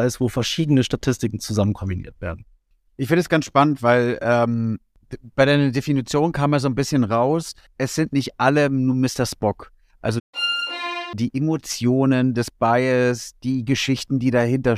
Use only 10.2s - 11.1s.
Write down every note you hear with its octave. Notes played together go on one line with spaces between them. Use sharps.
F6
F4